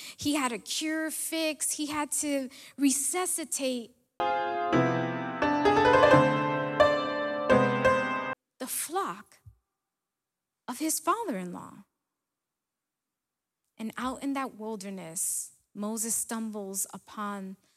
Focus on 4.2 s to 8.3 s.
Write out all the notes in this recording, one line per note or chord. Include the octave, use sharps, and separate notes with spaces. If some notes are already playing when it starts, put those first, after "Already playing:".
Already playing: F4 G#4 C5
C3 F3 B3 E4
D4
G#4
A4
B4
C5
D5
D3 A3 C4 C5
D5
C3 G#3 B3 C5
C5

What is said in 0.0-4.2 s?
he had to cure, fix, he had to resuscitate